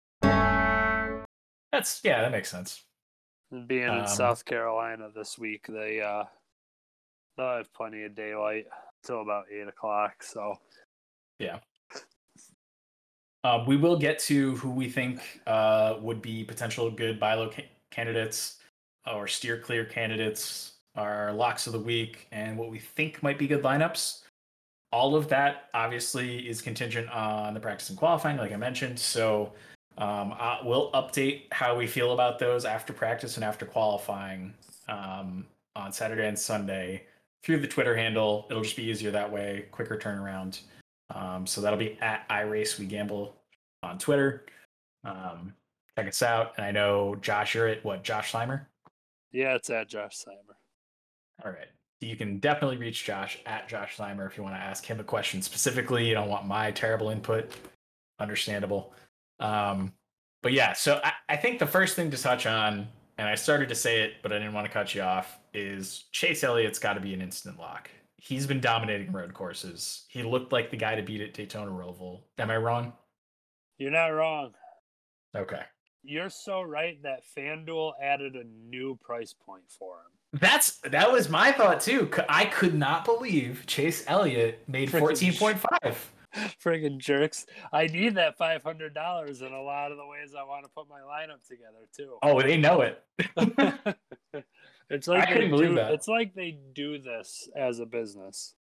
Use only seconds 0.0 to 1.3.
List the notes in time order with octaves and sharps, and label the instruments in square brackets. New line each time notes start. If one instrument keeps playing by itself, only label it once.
[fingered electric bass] D#1 G2 G3 [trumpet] A3 [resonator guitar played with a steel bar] C#4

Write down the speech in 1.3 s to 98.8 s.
That's yeah, that makes sense. Being Um, in South Carolina this week, they uh, they'll have plenty of daylight till about eight o'clock. So Uh, we will get to who we think uh, would be potential good buy low ca- candidates or steer clear candidates, our locks of the week, and what we think might be good lineups. All of that obviously is contingent on the practice and qualifying, like I mentioned. So um, uh, we'll update how we feel about those after practice and after qualifying um, on Saturday and Sunday through the Twitter handle. It'll just be easier that way, quicker turnaround. Um, so that'll be at iRace We Gamble on Twitter. Um, check us out. And I know Josh, you're at what? Josh Slimer. yeah, it's at Josh Simer. All right. You can definitely reach Josh at Josh Slimer if you want to ask him a question specifically. You don't want my terrible input. Understandable. Um, but yeah, so I, I think the first thing to touch on, and I started to say it, but I didn't want to cut you off, is Chase Elliott's got to be an instant lock. He's been dominating road courses. He looked like the guy to beat at Daytona Roval. Am I wrong? You're not wrong. Okay. You're so right that FanDuel added a new price point for him. That's that was my thought too. I could not believe Chase Elliott made fourteen point five. Friggin' jerks. I need that five hundred dollars in a lot of the ways I want to put my lineup together too. Oh, they know it. it's like I they couldn't believe do, that. It's like they do this as a business.